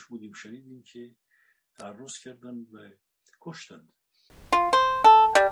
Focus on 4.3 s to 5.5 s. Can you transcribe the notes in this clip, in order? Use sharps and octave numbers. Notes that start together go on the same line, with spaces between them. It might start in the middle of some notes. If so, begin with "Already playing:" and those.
F4
C5
A4
G3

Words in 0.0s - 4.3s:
بودیم شنیدیم که تعرض کردن و کشتند.